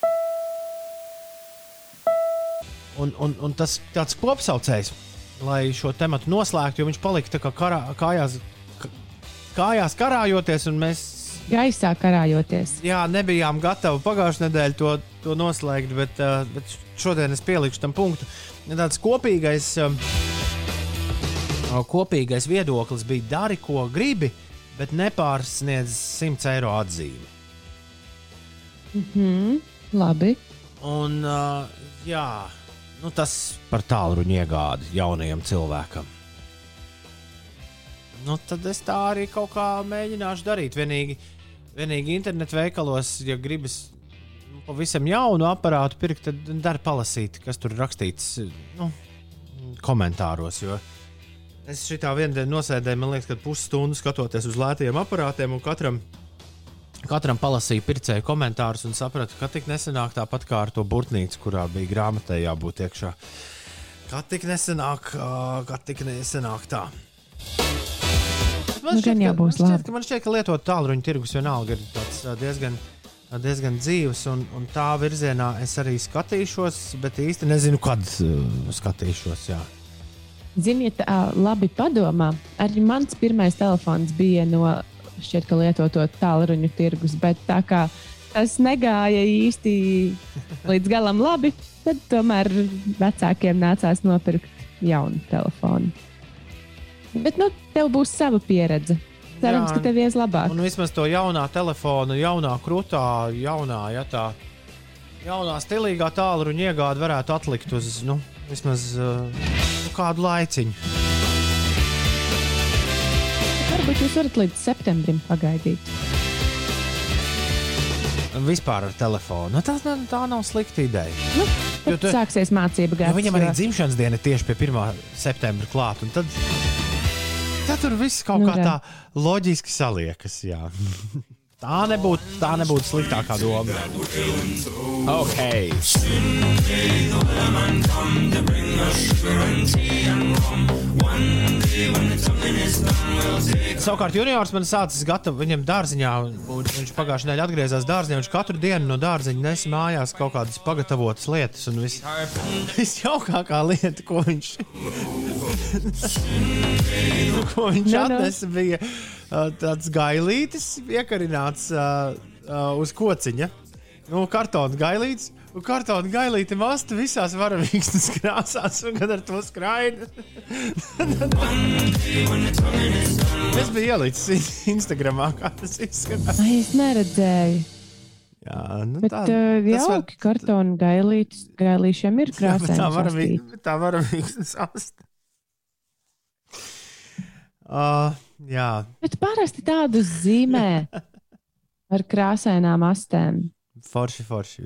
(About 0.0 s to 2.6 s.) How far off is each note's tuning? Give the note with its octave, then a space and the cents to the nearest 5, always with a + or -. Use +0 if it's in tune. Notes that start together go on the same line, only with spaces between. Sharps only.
E5 +10
E5 +5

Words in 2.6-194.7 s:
un, un, un tas tāds kopsaucējs, lai šo tematu noslēgtu, jo viņš palika kā karā, kājās, kājās karājoties, un mēs gaisā karājoties. Jā, nebijām gatavi pagājušajā nedēļā to, to noslēgt, bet, uh, bet šodien es pielikšu tam punktu. Tāds kopīgais, uh, kopīgais viedoklis bija dari, ko gribi, bet nepārsniedz 100 eiro atzīmi. Mm -hmm, labi. Un, uh, jā, nu tas par tālruņa iegādi jaunajam cilvēkam. Nu, tad es tā arī kaut kā mēģināšu darīt. Vienīgi Vienīgi internetu veikalos, ja gribas pavisam jaunu aparātu pirkt, tad dari palasīt, kas tur rakstīts nu, komentāros. Jo es šitā vienā dienā nosēdēju, man liekas, ka pusstundu skatoties uz lētiem aparātiem un katram. Katram palasīja pircēju komentārus un sapratu, ka tik nesenāk tāpat kā ar to burtnīcu, kurā bija grāmatai jābūt iekšā. Kā tik nesenāk, kā tik nesenāk tā man Nu, šķiet, ka, man šķiet, ka, man šķiet, ka lietot tālruņa tirgus vienalga ir tāds, diezgan, diezgan dzīves, un, un tā virzienā es arī skatīšos, bet īsti nezinu, kad uh, skatīšos. Jā. Ziniet, ā, labi padomā. Arī mans pirmais telefons bija no šķiet, ka lietoto tālruņu tirgus, bet tā kā tas negāja īsti līdz galam labi, tad tomēr vecākiem nācās nopirkt jaunu telefonu. Bet nu, tev būs sava pieredze. Cerams, Jā. ka tev ies labāk. Un vismaz to jaunā telefona, jaunā krūtā, jaunā, ja tā jaunā stilīgā tālruņa iegāde varētu atlikt uz nu, vismaz uh, nu, kādu laiciņu. Varbūt jūs varat līdz septembrim pagaidīt. Vispār ar telefonu. Nu, tā, tā nav slikta ideja. Nu, tad tu- sāksies mācību Jo gads. viņam arī dzimšanas diena tieši pie 1. septembra klāta. Tad, tad tur viss kaut Nu, kā tā loģiski saliekas. Jā. Tā nebūtu, tā nebūtu sliktākā doma. Ok. Savukārt, juniors man sācis gatavot viņam dārziņā. Viņš pagājušajā nedēļā atgriezās dārziņā. Viņš katru dienu no dārziņa nesa mājās kaut kādas pagatavotas lietas. Un viss visjaukākā lieta, ko viņš, ko viņš Nu, nu. atnesa, bija uh, tāds gailītis, iekarināts uh, uh, uz kociņa. Nu, kartona gailītis. Un kartona gailīte masta visās varavīksnes krāsās, un kad ar to skraida. es biju ielicis Instagramā, kā tas izskatās. Ai, es neredzēju. Jā, nu Bet tā, uh, tas var- jauki kartonu gailītis. Gailīšiem ir bet tā sastīti. bet Tā varavīksnes asta. Uh, jā, Bet parasti tādu zīmē ar krāsainām astēm. Forši, forši.